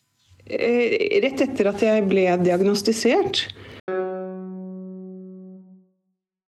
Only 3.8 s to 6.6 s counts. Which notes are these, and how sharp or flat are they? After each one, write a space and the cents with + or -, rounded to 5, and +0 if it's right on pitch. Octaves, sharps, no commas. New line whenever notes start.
F#3 +15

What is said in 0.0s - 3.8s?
Eh, rett etter at jeg ble diagnostisert,